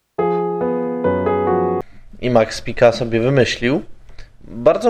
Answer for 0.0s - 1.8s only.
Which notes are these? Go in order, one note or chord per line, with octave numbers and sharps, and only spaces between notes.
F3 G#4
B3
F#2 B4
G#4
F3 F#4